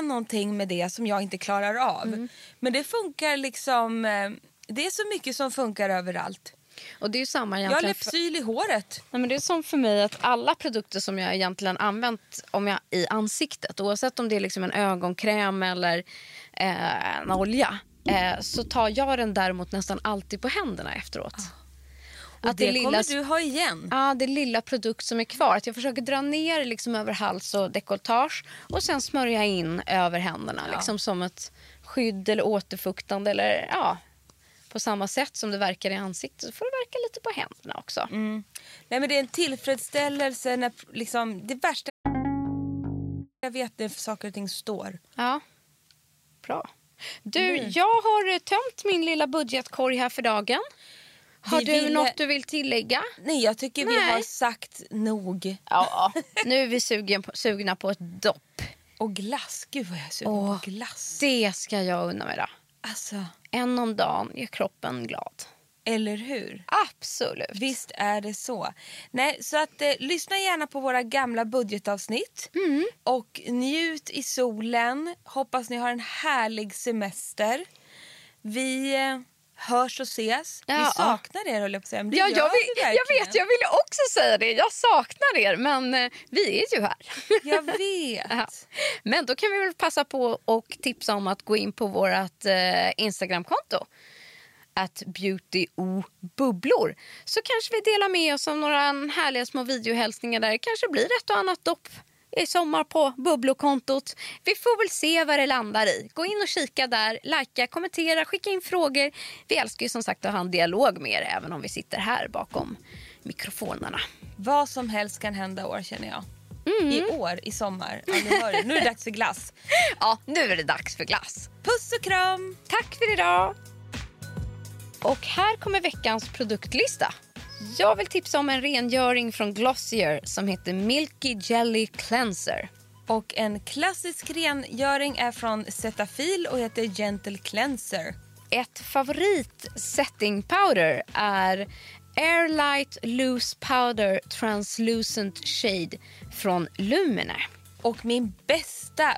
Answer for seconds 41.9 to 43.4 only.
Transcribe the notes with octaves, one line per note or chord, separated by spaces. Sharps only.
G1 C#4
C4
C#4
G1
G1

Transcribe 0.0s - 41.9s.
någonting med det som jag inte klarar av. Mm. Men det funkar liksom. eh, Det är så mycket som funkar överallt. Och det är samma Jag har egentligen. Lypsyl i håret. Nej, men det är som för mig att alla produkter som jag egentligen använt om jag, i ansiktet, oavsett om det är liksom en ögonkräm eller eh, en olja, eh, så tar jag den däremot nästan alltid på händerna efteråt. Och Att det, det lilla- kommer du ha igen. Ja, det lilla produkt som är kvar. Att jag försöker dra ner liksom över hals och dekolletage och sen smörja in över händerna. Liksom som ett skydd eller återfuktande. Eller, ja, på samma sätt som det verkar i ansiktet så får det verka lite på händerna också. Nej men det är en tillfredsställelse när liksom, det värsta